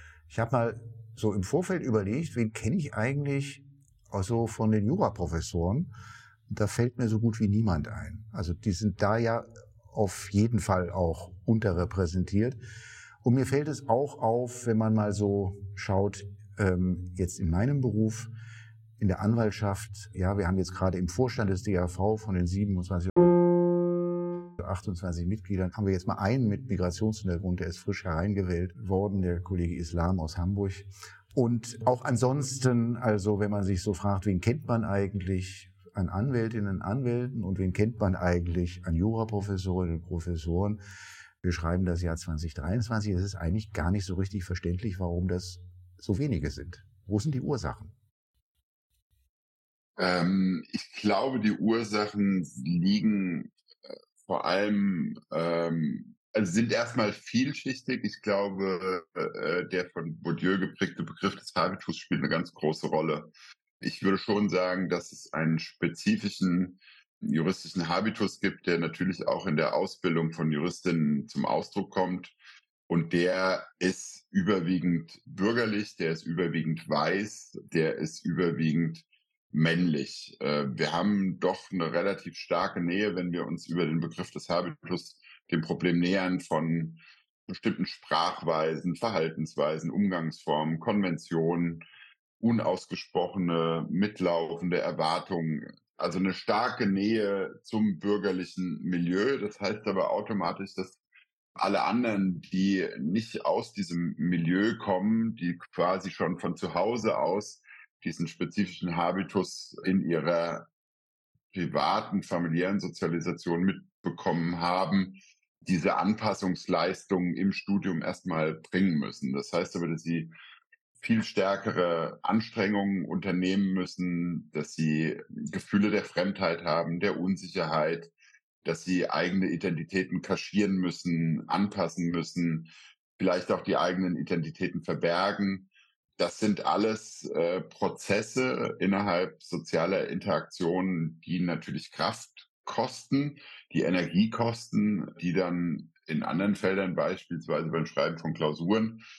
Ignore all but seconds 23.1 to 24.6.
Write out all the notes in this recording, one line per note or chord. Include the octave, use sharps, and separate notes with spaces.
F3